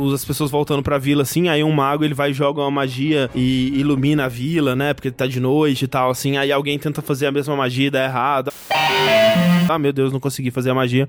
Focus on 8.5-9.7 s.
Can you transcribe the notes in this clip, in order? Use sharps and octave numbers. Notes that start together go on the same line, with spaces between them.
G5 A#5
G4 A#5
A2 E5
F3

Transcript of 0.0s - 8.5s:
as pessoas voltando pra vila, assim, aí um mago, ele vai e joga uma magia e ilumina a vila, né? Porque tá de noite e tal, assim. Aí alguém tenta fazer a mesma magia dá errado.